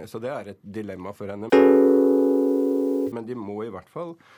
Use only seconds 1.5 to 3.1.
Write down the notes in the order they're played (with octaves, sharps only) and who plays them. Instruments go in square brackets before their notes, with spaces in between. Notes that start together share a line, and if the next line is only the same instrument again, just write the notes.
[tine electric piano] C#4 F#4 G#4 A4 B4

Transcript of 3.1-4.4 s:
Men de må i hvert fall